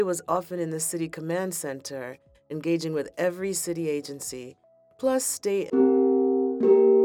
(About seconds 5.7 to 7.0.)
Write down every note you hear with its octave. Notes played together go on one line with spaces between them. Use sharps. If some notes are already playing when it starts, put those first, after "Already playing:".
C4 G4 A#4
A#3 G4 A#4